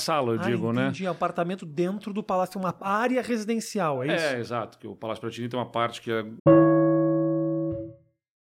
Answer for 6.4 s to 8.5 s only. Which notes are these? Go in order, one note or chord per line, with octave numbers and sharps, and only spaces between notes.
D#3 E4 C#5